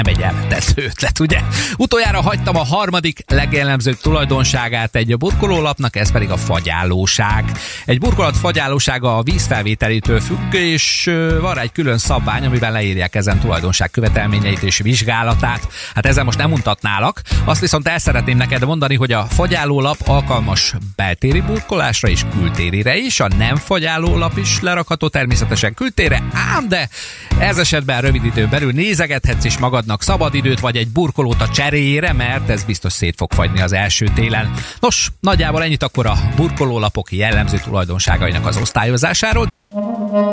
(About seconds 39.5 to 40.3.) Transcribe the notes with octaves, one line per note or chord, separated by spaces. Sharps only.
G#3
A#3
G#3
G#3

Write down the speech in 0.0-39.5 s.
egy elvetett ötlet, ugye? Utoljára hagytam a harmadik legjellemzőbb tulajdonságát egy burkolólapnak, ez pedig a fagyállóság. Egy burkolat fagyállósága a vízfelvételétől függ, és van egy külön szabvány, amiben leírják ezen tulajdonság követelményeit és vizsgálatát. Hát ezzel most nem mutatnálak, azt viszont el szeretném neked mondani, hogy a fagyállólap alkalmas beltéri burkolásra és kültérire is, a nem fagyállólap is lerakható használható természetesen kültére, ám de ez esetben rövid időn belül nézegethetsz is magadnak szabadidőt vagy egy burkolót a cseréjére, mert ez biztos szét fog fagyni az első télen. Nos, nagyjából ennyit akkor a burkolólapok jellemző tulajdonságainak az osztályozásáról.